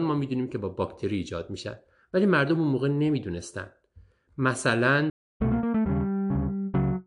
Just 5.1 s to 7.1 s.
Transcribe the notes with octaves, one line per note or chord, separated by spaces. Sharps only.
C2 B2 A3
A#3
A#3
A3
D#2 C#3 G3
D2 C#3
C#2 C#3 F#3